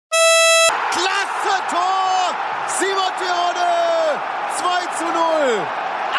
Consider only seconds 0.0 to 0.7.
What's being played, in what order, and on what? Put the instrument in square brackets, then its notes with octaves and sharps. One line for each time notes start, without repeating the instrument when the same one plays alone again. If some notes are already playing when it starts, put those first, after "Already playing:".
[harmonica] E5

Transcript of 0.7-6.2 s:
Klasse Tor! Simon Terodde! 2 zu 0.